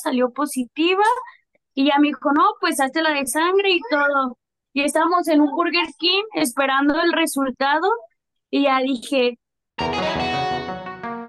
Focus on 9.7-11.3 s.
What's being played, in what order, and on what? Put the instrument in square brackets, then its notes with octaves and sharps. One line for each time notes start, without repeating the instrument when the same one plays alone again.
[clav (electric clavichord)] E2 [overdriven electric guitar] A#4
[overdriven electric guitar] G#4
[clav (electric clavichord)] F#3 [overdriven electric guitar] D#4
[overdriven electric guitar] E4
[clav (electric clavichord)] E2 [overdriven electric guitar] F#4
[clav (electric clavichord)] C#3
E2
F#3
F#4
A#3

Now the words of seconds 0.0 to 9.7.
salió positiva, y ya me dijo, no, pues hazte la de sangre y todo. Y estábamos en un Burger King esperando el resultado, y ya dije,